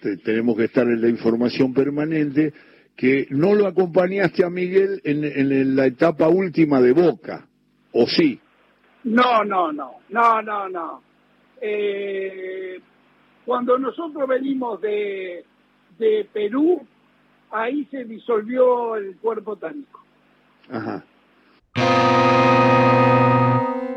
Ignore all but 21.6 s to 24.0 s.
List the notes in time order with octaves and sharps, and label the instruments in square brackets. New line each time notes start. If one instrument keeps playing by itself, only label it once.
[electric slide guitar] B2 F4 [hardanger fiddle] B3 C4 [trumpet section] D#5 A#5 D#6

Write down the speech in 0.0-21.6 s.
tenemos que estar en la información permanente, que no lo acompañaste a Miguel en, la etapa última de Boca, ¿o sí? No, no, no, no, no, no. Eh, cuando nosotros venimos de, de Perú, ahí se disolvió el cuerpo técnico. Ajá.